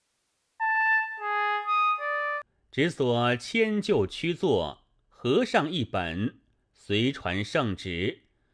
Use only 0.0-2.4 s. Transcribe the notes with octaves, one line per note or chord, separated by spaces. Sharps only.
A5
G#4
D#6
D5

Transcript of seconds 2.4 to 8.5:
只所迁就屈作，合上一本，随传圣旨。